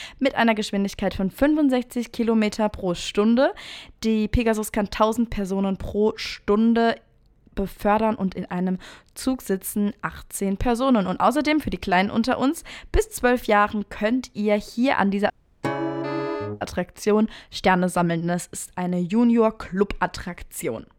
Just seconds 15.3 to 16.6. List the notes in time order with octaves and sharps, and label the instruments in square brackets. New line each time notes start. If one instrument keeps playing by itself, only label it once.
[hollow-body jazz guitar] C#3 [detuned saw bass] E4 [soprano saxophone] D5
[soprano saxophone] D4 [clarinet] G#4
[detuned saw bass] G#2